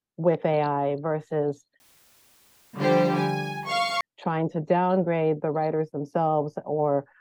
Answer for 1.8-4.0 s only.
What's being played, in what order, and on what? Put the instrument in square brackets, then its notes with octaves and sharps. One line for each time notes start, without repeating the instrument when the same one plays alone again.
[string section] D3 F3 G3 G4 C5
G#5
F5 C#6